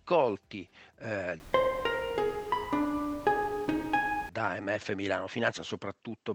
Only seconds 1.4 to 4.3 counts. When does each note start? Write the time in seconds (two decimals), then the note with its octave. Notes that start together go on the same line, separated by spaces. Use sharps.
1.54 C5
1.85 A#4
2.18 G#4
2.52 B5
2.73 D4
3.27 G#4
3.69 D#4
3.93 G#5